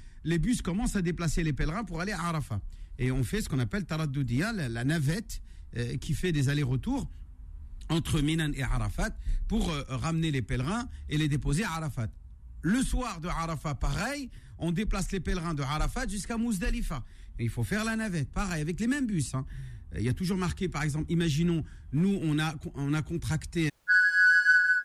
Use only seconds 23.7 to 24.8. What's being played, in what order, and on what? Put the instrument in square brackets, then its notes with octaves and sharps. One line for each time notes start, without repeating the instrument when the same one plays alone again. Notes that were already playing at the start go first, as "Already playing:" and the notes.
[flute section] F#6 G#6